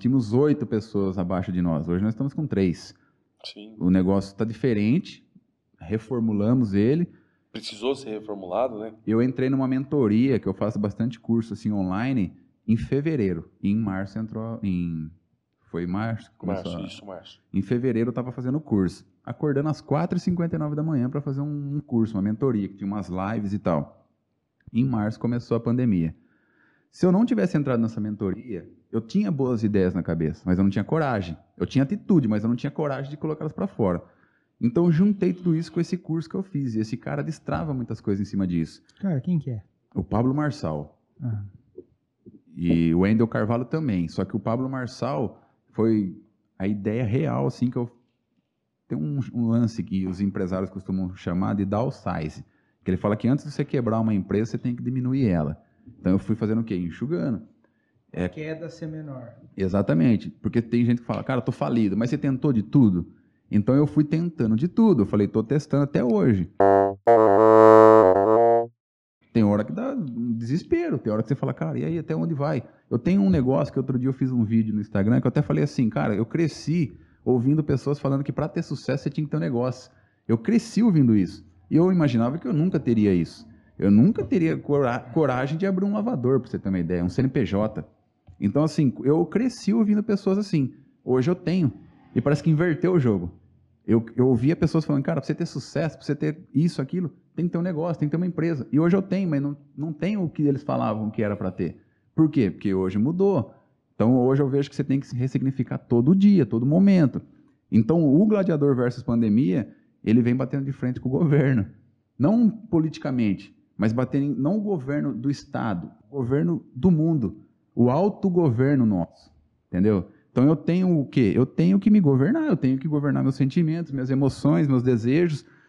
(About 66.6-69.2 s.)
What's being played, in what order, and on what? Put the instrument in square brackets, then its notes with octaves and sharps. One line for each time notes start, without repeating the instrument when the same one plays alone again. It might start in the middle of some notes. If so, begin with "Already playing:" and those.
Already playing: [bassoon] G2
A#2
A2
G2
A2
F#2
G2
A2
A#2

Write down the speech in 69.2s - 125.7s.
Tem hora que dá um desespero, tem hora que você fala, cara, e aí até onde vai? Eu tenho um negócio que outro dia eu fiz um vídeo no Instagram que eu até falei assim, cara, eu cresci ouvindo pessoas falando que para ter sucesso você tinha que ter um negócio. Eu cresci ouvindo isso. E eu imaginava que eu nunca teria isso. Eu nunca teria coragem de abrir um lavador, para você ter uma ideia, um CNPJ. Então, assim, eu cresci ouvindo pessoas assim. Hoje eu tenho. E parece que inverteu o jogo. Eu, eu ouvia pessoas falando, cara, para você ter sucesso, para você ter isso, aquilo, tem que ter um negócio, tem que ter uma empresa. E hoje eu tenho, mas não, não tenho o que eles falavam que era para ter. Por quê? Porque hoje mudou. Então hoje eu vejo que você tem que se ressignificar todo dia, todo momento. Então o gladiador versus pandemia, ele vem batendo de frente com o governo. Não politicamente, mas batendo não o governo do Estado, o governo do mundo. O autogoverno nosso. Entendeu? Então eu tenho o quê? Eu tenho que me governar, eu tenho que governar meus sentimentos, minhas emoções, meus desejos,